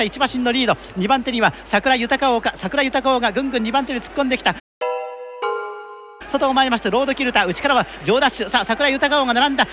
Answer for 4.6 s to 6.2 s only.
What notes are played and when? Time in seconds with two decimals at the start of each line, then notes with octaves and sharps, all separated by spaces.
4.81 B4 D#5 G5 B5 E7
5.42 G#4 A#4 G#5 C6 D6 F6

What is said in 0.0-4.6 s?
1馬身のリード。2番手には桜井豊王か桜井豊王がぐんぐん2番手に突っ込んできた。